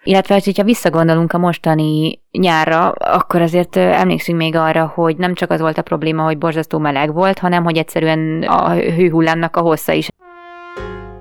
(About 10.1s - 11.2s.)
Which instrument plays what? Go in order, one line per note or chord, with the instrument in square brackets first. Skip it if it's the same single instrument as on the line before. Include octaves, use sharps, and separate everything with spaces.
[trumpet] F4
[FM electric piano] G#1 F#3 C5 [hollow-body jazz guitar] F#4 G#4